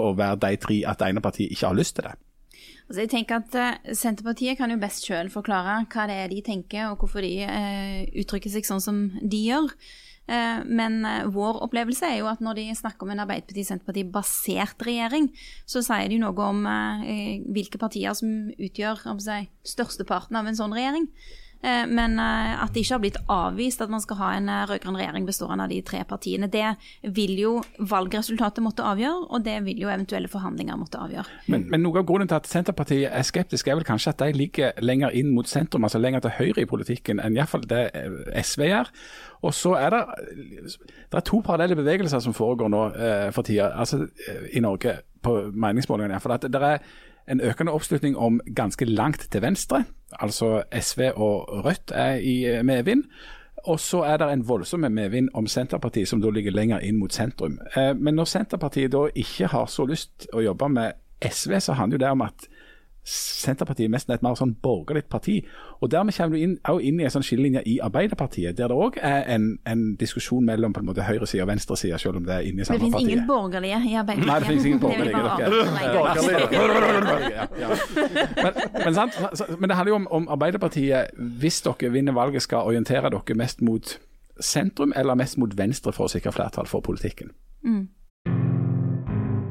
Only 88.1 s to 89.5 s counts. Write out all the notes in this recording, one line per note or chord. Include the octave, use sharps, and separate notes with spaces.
A2 C3 F3
A1 G#2 C3